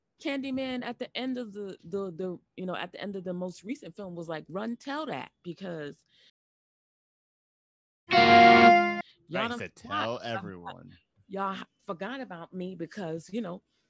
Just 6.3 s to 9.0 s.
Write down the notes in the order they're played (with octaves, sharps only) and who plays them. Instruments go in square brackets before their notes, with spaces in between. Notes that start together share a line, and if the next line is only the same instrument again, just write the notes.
[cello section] G#3 F4 F5 [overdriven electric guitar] A#3 F#4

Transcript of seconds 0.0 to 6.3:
Candyman at the end of the the the you know at the end of the most recent film was like run tell that because